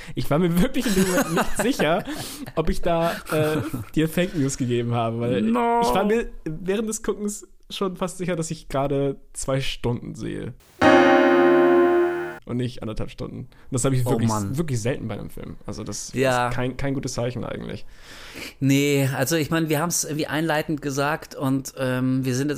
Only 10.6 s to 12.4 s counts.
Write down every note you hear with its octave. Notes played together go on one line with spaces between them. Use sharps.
D#2 C4 C#4 D#4 F4 C#5